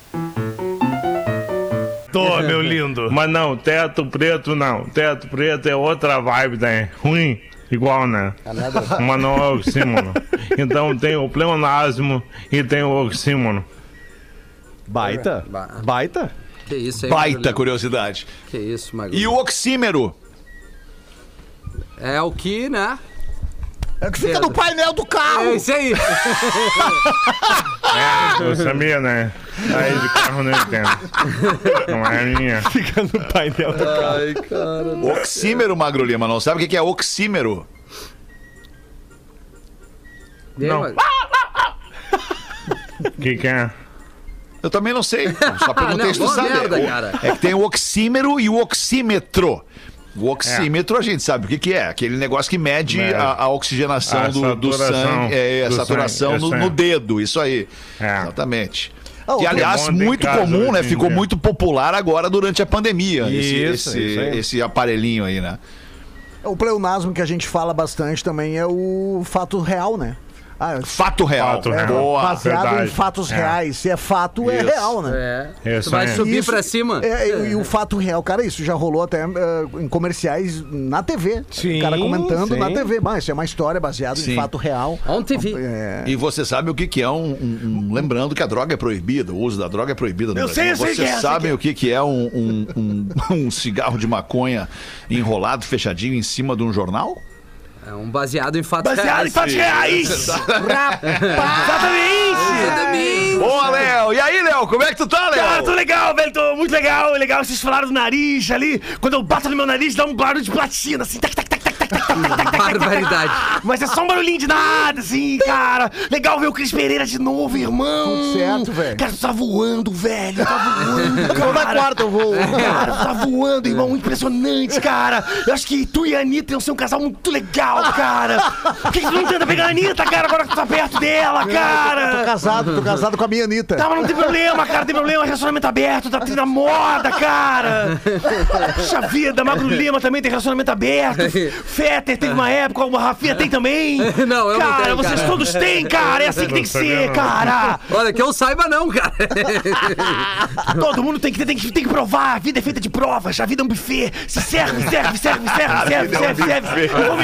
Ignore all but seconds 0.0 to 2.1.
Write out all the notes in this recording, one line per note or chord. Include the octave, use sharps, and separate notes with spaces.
E3
A2
F#3
C3 A5
F5
F3 F#5
E5
A2 D#5
F#3 D5
A2 D5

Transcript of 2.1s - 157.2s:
Tô, meu lindo. Mas não, teto preto não. Teto preto é outra vibe daí. Ruim, igual, né? Mas não é oxímono. Então tem o pleonasmo e tem o oxímono. Baita. Ba- Baita. Que isso aí, Baita curiosidade. Que isso, Magro? E o oxímero? É o que, né? É que fica Pedro. no painel do É carro. isso aí. Eu sabia, né? Aí de carro não entendo. Não é minha. Fica no painel do carro. Ai, cara. Oxímero, Magro Lima. Não sabe o que que é oxímero? Não. O que, que é? Eu também não sei. Só perguntei Não, se tu sabe. merda, O- cara. É que tem o oxímero e o oxímetro. O oxímetro a gente sabe o que, que é. Aquele negócio que mede Mede. a, a oxigenação A do, do sangue. É, a do saturação sangue, no, no dedo. Isso aí. É. Exatamente. Ah, que, aliás, muito comum, né? Ficou dia. muito popular agora durante a pandemia. esse, Isso, esse, isso aí. esse aparelhinho aí, né? O pleonasmo que a gente fala bastante também é o fato real, né? Ah, Fato real. Fato é. Boa. baseado verdade. em fatos É. reais. Se é fato, é Isso. real, né? É. Isso tu vai subir Isso- pra cima. É, e, e o fato real, cara, isso já rolou até eh, em comerciais na TV. Sim, o cara comentando sim. na TV. Mas isso é uma história baseada Sim. em fato real. On TV. É, E você sabe o que, que é um, um- um- Lembrando que a droga é proibida, o uso da droga é proibido no Eu sei, Brasil. eu sei Vocês que é, sei sabem o que, que é um, um- um- um cigarro de maconha enrolado, fechadinho em cima de um jornal? É um baseado em fatos Baseado em reais. fatos reais. Exatamente. Exatamente. Boa, Léo! E aí, Léo, como é que tu tá, Cara, Léo? tô legal, velho. Tô muito legal. É legal vocês falaram do nariz ali. Quando eu bato no meu nariz, dá um barulho de platina, assim. Tac, tac, tac, Barbaridade. Mas é só um barulhinho de nada, assim, cara. Legal ver o Cris Pereira de novo, irmão. Tudo certo, velho. Cara, tu tá voando, velho. Tá voando, Toda quarta eu vou. Cara, tu tá voando, irmão. Impressionante, cara. Eu acho que tu e a Anitta iam ser um casal muito legal, cara. Por que, que tu não tenta pegar a Anitta, cara, agora que tu tá perto dela, Tô cara? casado, tô casado com a minha Anitta. Tá, mas não tem problema, cara, não tem problema, relacionamento aberto, tá tendo a moda, cara! Puxa vida, Magro Lima também tem relacionamento aberto, Fetter teve uma época, o Rafinha tem também! Não, eu não cara, tenho, vocês cara. todos têm, cara, é assim que tem que ser, cara! Olha, que eu saiba não, cara. Todo mundo tem que, ter, tem, que, tem que provar, a vida é feita de provas, a vida é um buffet, se serve, serve, serve, serve, serve, serve, serve, vamos